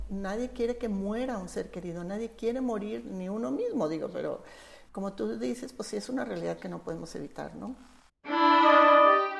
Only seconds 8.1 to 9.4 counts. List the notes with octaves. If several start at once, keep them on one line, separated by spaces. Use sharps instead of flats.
D4 E4
D5 D#5
G4